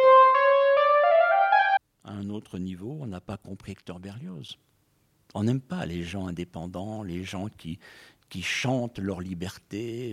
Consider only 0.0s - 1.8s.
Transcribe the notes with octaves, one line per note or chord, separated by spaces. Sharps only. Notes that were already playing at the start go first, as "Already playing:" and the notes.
Already playing: C5
C#5
D5
F5
E5
F5
G5
G#5
G5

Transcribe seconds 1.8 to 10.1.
à un autre niveau, on n'a pas compris Hector Berlioz. On n'aime pas les gens indépendants, les gens qui, qui chantent leur liberté.